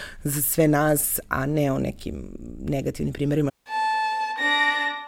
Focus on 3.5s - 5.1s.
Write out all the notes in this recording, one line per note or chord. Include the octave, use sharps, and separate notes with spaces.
A5
D4 A#6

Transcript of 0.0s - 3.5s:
za sve nas, a ne o nekim negativnim primjerima.